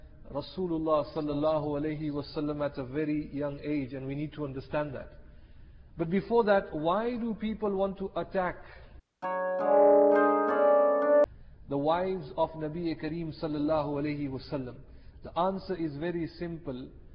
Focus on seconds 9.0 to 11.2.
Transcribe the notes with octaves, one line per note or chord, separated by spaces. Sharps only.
F#3 C#5
D3 G#3
D#4 G#4 A#4 C5
B3 C#4 A4 D5
D4